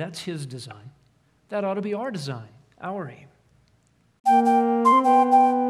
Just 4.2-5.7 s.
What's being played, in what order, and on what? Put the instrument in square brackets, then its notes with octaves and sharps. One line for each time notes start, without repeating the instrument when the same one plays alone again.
[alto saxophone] A#3 [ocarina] G5
[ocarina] G5
C6
[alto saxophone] C4
[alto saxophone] B3 [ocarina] G5
[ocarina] G5